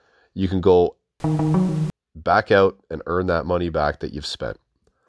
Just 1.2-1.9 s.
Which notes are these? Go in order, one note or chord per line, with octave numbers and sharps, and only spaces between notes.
D#3
D#3
F#3
D#3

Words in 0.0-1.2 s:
You can go